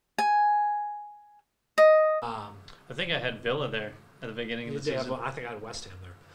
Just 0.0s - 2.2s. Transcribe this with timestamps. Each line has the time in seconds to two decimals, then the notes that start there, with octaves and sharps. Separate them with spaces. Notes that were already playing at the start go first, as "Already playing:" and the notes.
0.18 G#5
1.78 D#5